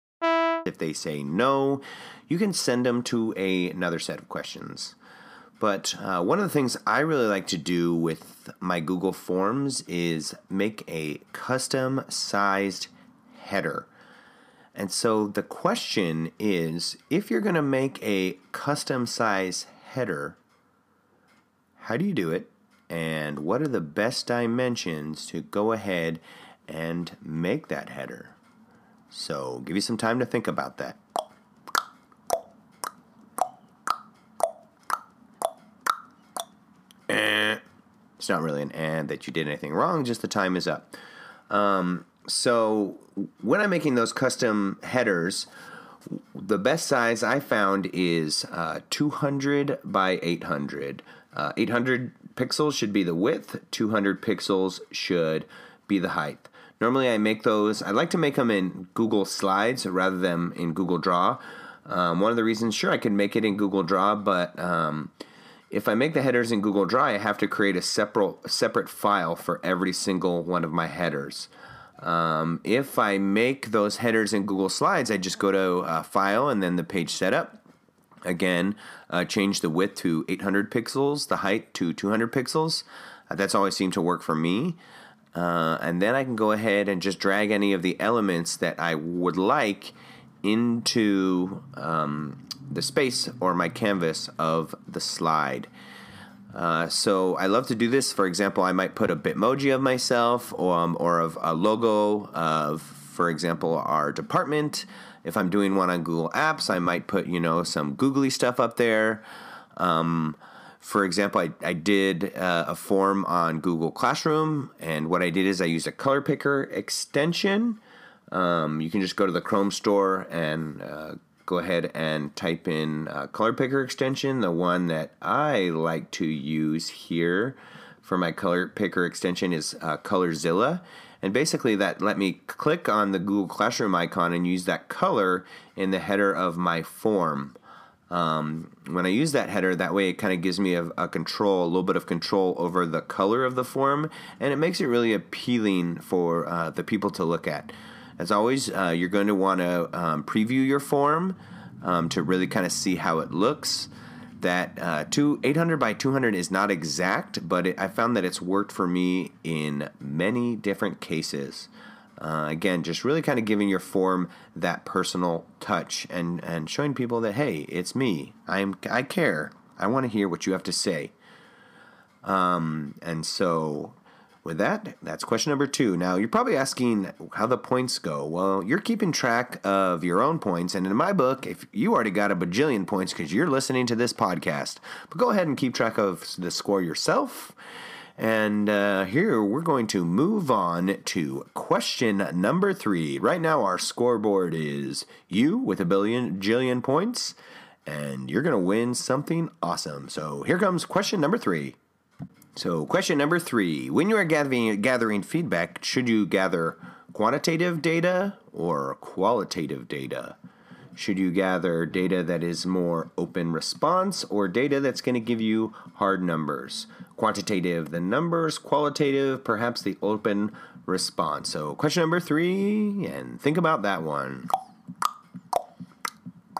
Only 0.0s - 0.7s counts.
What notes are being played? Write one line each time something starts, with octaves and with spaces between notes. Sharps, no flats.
E4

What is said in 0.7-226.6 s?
If they say no, you can send them to a, another set of questions. But uh, one of the things I really like to do with my Google Forms is make a custom sized header. And so the question is if you're going to make a custom size header, how do you do it? And what are the best dimensions to go ahead and make that header. So give you some time to think about that. Eh. It's not really an and that you did anything wrong, just the time is up. Um, so when I'm making those custom headers, the best size I found is uh, 200 by 800. Uh, 800 pixels should be the width, 200 pixels should be the height. Normally, I make those, I like to make them in Google Slides rather than in Google Draw. Um, one of the reasons, sure, I can make it in Google Draw, but um, if I make the headers in Google Draw, I have to create a separate, separate file for every single one of my headers. Um, if I make those headers in Google Slides, I just go to uh, File and then the page setup. Again, uh, change the width to 800 pixels, the height to 200 pixels. Uh, that's always seemed to work for me. Uh, and then I can go ahead and just drag any of the elements that I would like into um, the space or my canvas of the slide. Uh, so I love to do this. For example, I might put a Bitmoji of myself um, or of a logo of, for example, our department. If I'm doing one on Google Apps, I might put, you know, some googly stuff up there. Um, for example, I, I did uh, a form on Google Classroom, and what I did is I used a color picker extension. Um, you can just go to the Chrome store and uh, go ahead and type in uh, color picker extension. The one that I like to use here for my color picker extension is uh, Colorzilla. And basically, that let me click on the Google Classroom icon and use that color in the header of my form. Um, when I use that header, that way it kind of gives me a, a, control, a little bit of control over the color of the form, and it makes it really appealing for uh, the people to look at. As always, uh, you're going to want to um, preview your form um, to really kind of see how it looks. That uh, two, 800 by 200 is not exact, but it, I found that it's worked for me in many different cases. Uh, again, just really kind of giving your form that personal touch and, and showing people that hey, it's me. I'm I care. I want to hear what you have to say. Um, and so with that, that's question number two. Now, you're probably asking how the points go. Well, you're keeping track of your own points, and in my book, if you already got a bajillion points because you're listening to this podcast, but go ahead and keep track of the score yourself. And uh, here we're going to move on to question number three. Right now, our scoreboard is you with a billion jillion points, and you're going to win something awesome. So here comes question number three. So, question number three When you are gathering, gathering feedback, should you gather quantitative data or qualitative data? Should you gather data that is more open response or data that's going to give you hard numbers? Quantitative, the numbers, qualitative, perhaps the open response. So, question number three, and think about that one.